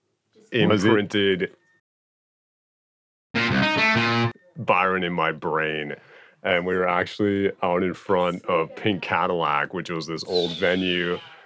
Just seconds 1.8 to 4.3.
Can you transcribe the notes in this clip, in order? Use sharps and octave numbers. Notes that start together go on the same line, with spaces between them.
A#2
C2
D#4
A3
A#2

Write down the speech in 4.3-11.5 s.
Byron in my brain. And we were actually out in front of Pink Cadillac, which was this old venue